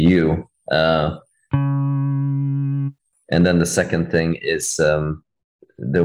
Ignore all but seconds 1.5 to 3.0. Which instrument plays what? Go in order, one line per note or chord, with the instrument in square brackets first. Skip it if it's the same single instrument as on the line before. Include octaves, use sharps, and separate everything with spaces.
[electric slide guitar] C#3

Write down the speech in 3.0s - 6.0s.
and then the second thing is um, the